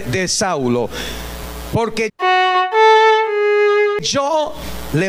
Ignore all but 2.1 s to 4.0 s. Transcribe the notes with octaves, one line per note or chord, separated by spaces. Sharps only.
F#4
A4
G#4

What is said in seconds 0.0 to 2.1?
de Saulo. Porque